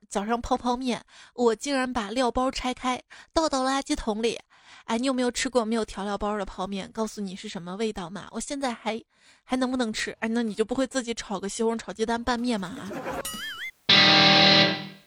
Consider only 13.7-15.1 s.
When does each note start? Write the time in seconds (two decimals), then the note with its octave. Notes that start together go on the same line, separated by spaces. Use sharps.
13.89 D#3 G3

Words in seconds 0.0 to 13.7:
早上泡泡面，我竟然把料包拆开倒到垃圾桶里。”哎，你有没有吃过没有调料包的泡面？告诉你是什么味道嘛？我现在还还能不能吃？哎，那你就不会自己炒个西红柿炒鸡蛋拌面吗？